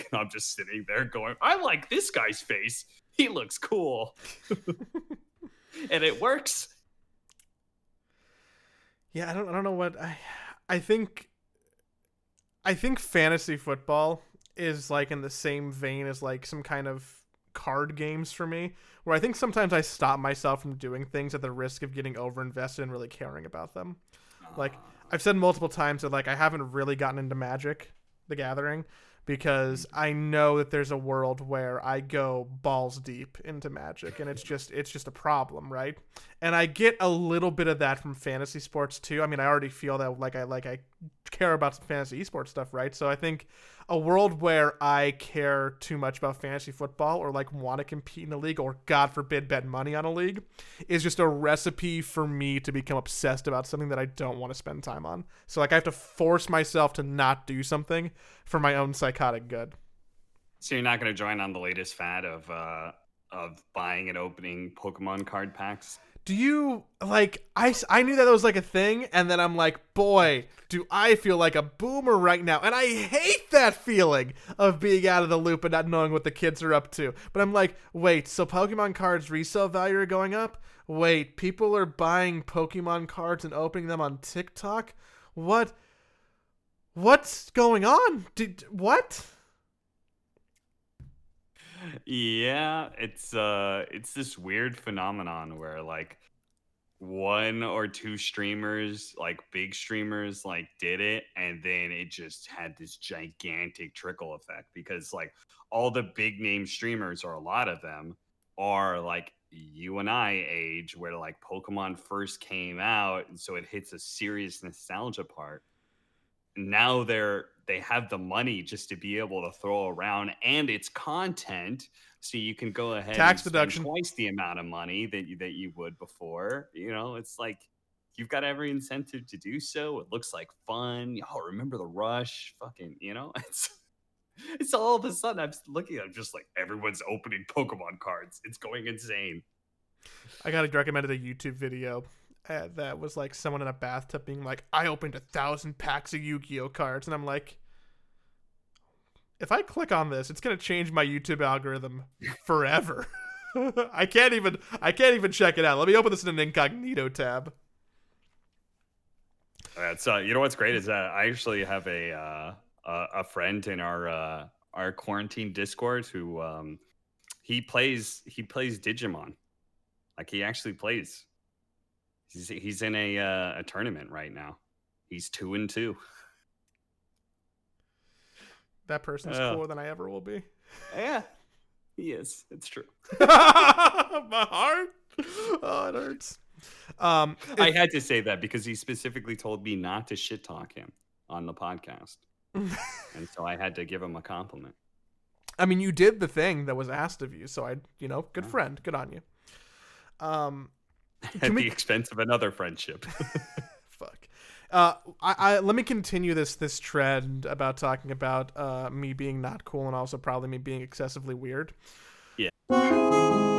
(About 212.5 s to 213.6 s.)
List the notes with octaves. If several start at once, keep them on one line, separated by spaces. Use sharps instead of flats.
C4 F#4
E4 G#4
D#3 G#4
G#3 G#4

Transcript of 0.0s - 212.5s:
And I'm just sitting there going, I like this guy's face. He looks cool. and it works. Yeah, I don't I don't know what I I think I think fantasy football is like in the same vein as like some kind of card games for me where I think sometimes I stop myself from doing things at the risk of getting overinvested and really caring about them. Like ah. I've said multiple times that like I haven't really gotten into Magic the Gathering because I know that there's a world where I go balls deep into magic and it's just it's just a problem, right? And I get a little bit of that from fantasy sports too. I mean, I already feel that like I like I care about some fantasy esports stuff, right? So I think a world where I care too much about fantasy football or like want to compete in a league or god forbid bet money on a league is just a recipe for me to become obsessed about something that I don't want to spend time on. So like I have to force myself to not do something for my own psychotic good. So you're not going to join on the latest fad of uh of buying and opening Pokemon card packs? Do you like I, I knew that was like a thing and then i'm like boy do i feel like a boomer right now. And i hate that feeling of being out of the loop and not knowing what the kids are up to. But i'm like wait so pokemon cards resale value are going up? Wait people are buying pokemon cards and opening them on tiktok? What what's going on? Did what yeah, it's uh it's this weird phenomenon where like one or two streamers, like big streamers, like did it, and then it just had this gigantic trickle effect because like all the big name streamers, or a lot of them, are like you and I age where like Pokemon first came out, and so it hits a serious nostalgia part. Now they're they have the money just to be able to throw around and it's content. So you can go ahead tax deduction. twice the amount of money that you that you would before. You know it's like you've got every incentive to do so. It looks like fun. Oh remember the rush? Fucking you know it's it's all of a sudden i'm looking i'm just like everyone's opening pokemon cards. It's going insane. I got recommended a youtube video uh, that was like someone in a bathtub being like, "I opened a thousand packs of Yu-Gi-Oh cards," and I'm like, if I click on this, it's gonna change my YouTube algorithm forever. I can't even I can't even check it out. Let me open this in an incognito tab. That's uh, you know what's great is that I actually have a uh, a friend in our uh, our quarantine Discord who um, he plays he plays Digimon, like he actually plays. He's he's in a uh, a tournament right now. He's two and two. That person's uh, cooler than I ever will be. Yeah, he is. It's true. My heart. Oh, it hurts. Um, if, I had to say that because he specifically told me not to shit talk him on the podcast, and so I had to give him a compliment. I mean, you did the thing that was asked of you, so I, you know, good friend, good on you. Um, at we... the expense of another friendship. Uh, I, I let me continue this this trend about talking about uh me being not cool and also probably me being excessively weird. Yeah.